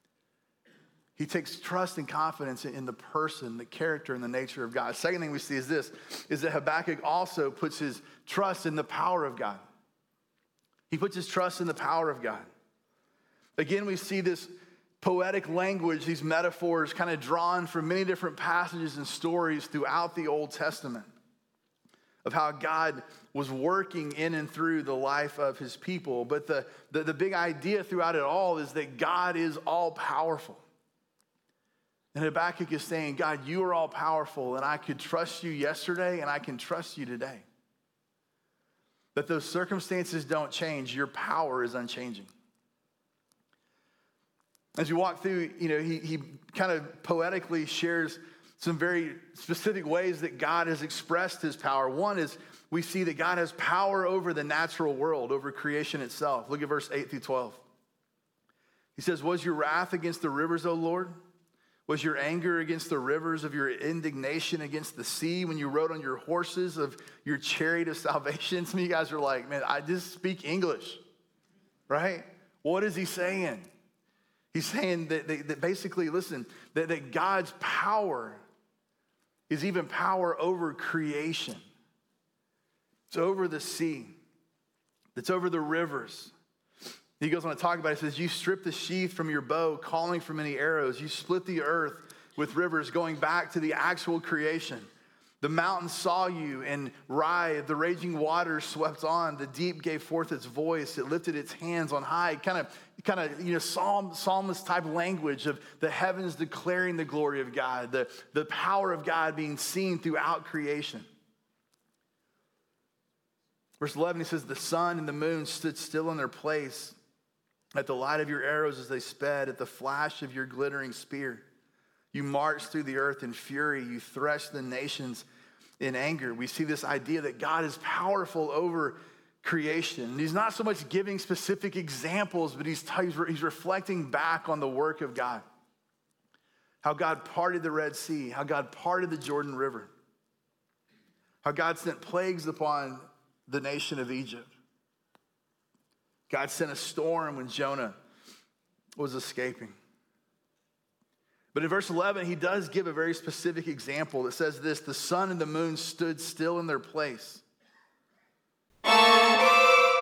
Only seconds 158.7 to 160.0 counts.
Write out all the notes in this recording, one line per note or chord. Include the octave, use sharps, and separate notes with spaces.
A3 A#3 C#6 E6 A6
B4 C5 F5 D6 E6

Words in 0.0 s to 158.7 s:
He takes trust and confidence in the person, the character, and the nature of God. Second thing we see is this is that Habakkuk also puts his trust in the power of God. He puts his trust in the power of God. Again, we see this poetic language, these metaphors kind of drawn from many different passages and stories throughout the Old Testament of how God was working in and through the life of his people. But the, the, the big idea throughout it all is that God is all powerful. And Habakkuk is saying, God, you are all powerful, and I could trust you yesterday, and I can trust you today. That those circumstances don't change, your power is unchanging. As you walk through, you know, he, he kind of poetically shares some very specific ways that God has expressed his power. One is we see that God has power over the natural world, over creation itself. Look at verse 8 through 12. He says, Was your wrath against the rivers, O Lord? Was your anger against the rivers of your indignation against the sea when you rode on your horses of your chariot of salvation? Some of you guys are like, man, I just speak English, right? What is he saying? He's saying that, that, that basically, listen, that, that God's power is even power over creation. It's over the sea, it's over the rivers. He goes on to talk about it. He says, You strip the sheath from your bow, calling for many arrows. You split the earth with rivers, going back to the actual creation. The mountains saw you and writhed. The raging waters swept on. The deep gave forth its voice. It lifted its hands on high. Kind of, kind of, you know, psalm, psalmist type language of the heavens declaring the glory of God, the, the power of God being seen throughout creation. Verse 11, he says, The sun and the moon stood still in their place at the light of your arrows as they sped, at the flash of your glittering spear. You marched through the earth in fury. You threshed the nations in anger. We see this idea that God is powerful over creation. And he's not so much giving specific examples, but he's, he's reflecting back on the work of God. How God parted the Red Sea, how God parted the Jordan River, how God sent plagues upon the nation of Egypt. God sent a storm when Jonah was escaping. But in verse 11, he does give a very specific example that says this the sun and the moon stood still in their place.